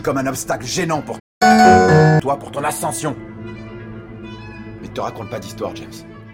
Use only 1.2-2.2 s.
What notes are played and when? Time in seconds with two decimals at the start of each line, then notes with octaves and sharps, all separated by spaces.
1.42 A3 F#5
1.50 G5
1.59 F#5
1.65 F#2
1.89 D#3